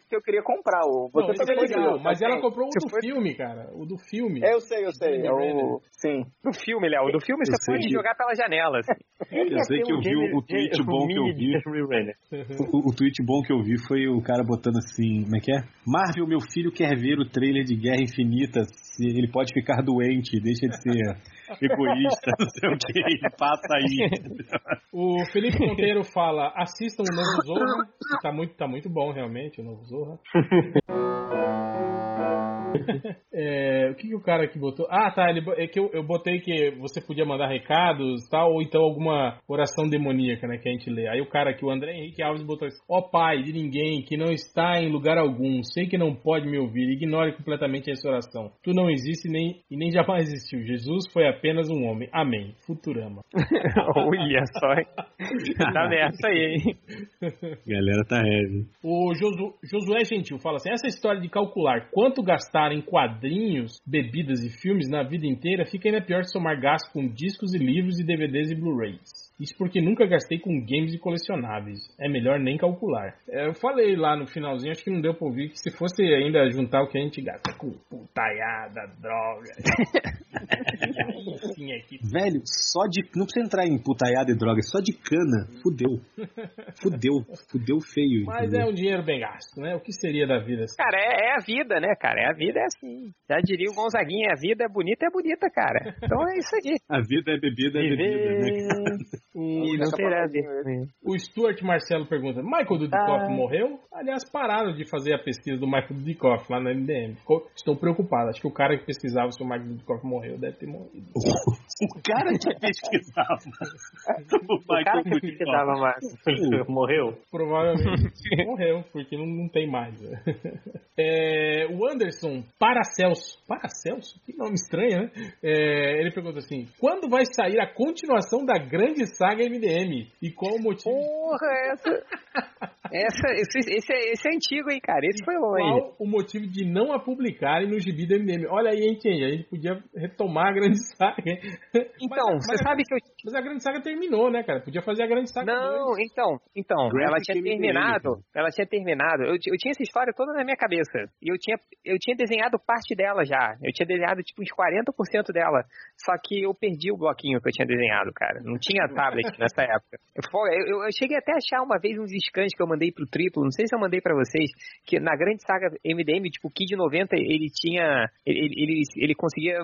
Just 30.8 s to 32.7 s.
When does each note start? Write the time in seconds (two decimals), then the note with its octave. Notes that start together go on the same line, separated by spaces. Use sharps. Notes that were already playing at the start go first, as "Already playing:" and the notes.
30.89 B2 F#3 B3
31.24 B2
31.31 A2 A3 E4 B4
31.74 F#3
32.16 A3 E4 B4
32.59 F#3